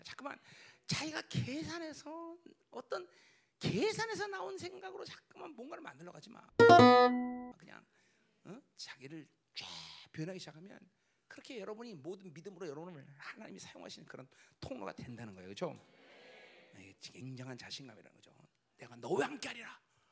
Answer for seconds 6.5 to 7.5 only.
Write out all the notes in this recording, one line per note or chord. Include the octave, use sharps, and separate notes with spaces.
A#4
F4
B3